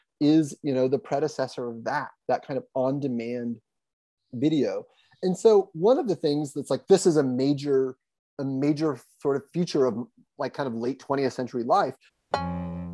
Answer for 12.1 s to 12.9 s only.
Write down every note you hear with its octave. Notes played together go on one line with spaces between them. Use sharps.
F2 C#4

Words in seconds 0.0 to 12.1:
is you know the predecessor of that that kind of on demand video. And so one of the things that's like this is a major a major sort of feature of like kind of late 20th century life